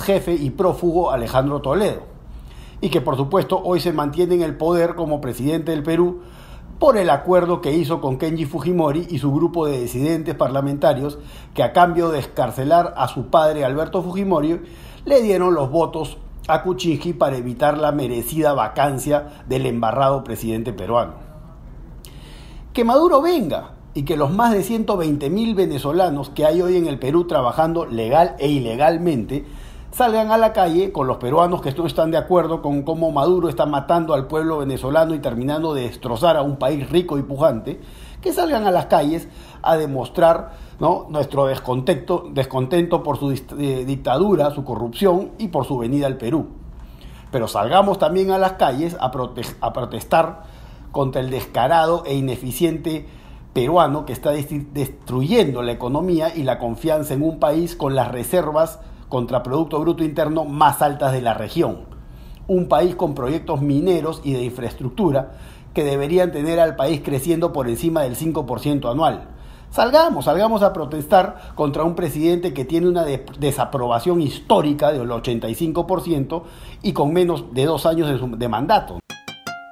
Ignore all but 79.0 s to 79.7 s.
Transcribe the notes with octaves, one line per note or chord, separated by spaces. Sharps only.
G#5
G5
F5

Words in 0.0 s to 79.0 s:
jefe y prófugo Alejandro Toledo. Y que por supuesto hoy se mantiene en el poder como presidente del Perú por el acuerdo que hizo con Kenji Fujimori y su grupo de disidentes parlamentarios que a cambio de escarcelar a su padre Alberto Fujimori le dieron los votos a Kuczynski para evitar la merecida vacancia del embarrado presidente peruano. Que Maduro venga y que los más de 120 mil venezolanos que hay hoy en el Perú trabajando legal e ilegalmente salgan a la calle con los peruanos que no están de acuerdo con cómo Maduro está matando al pueblo venezolano y terminando de destrozar a un país rico y pujante, que salgan a las calles a demostrar ¿no? nuestro descontento, descontento por su eh, dictadura, su corrupción y por su venida al Perú. Pero salgamos también a las calles a, a protestar contra el descarado e ineficiente peruano que está destruyendo la economía y la confianza en un país con las reservas contra Producto Bruto Interno más altas de la región. Un país con proyectos mineros y de infraestructura que deberían tener al país creciendo por encima del 5% anual. Salgamos, salgamos a protestar contra un presidente que tiene una desaprobación histórica del 85% y con menos de dos años de, de mandato,